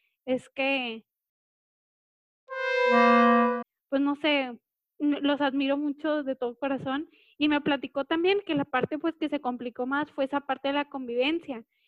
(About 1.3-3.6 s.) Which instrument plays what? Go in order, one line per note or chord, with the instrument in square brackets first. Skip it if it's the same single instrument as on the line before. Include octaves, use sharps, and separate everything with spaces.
[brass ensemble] B4 [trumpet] C5
[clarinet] A#3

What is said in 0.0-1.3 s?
es que,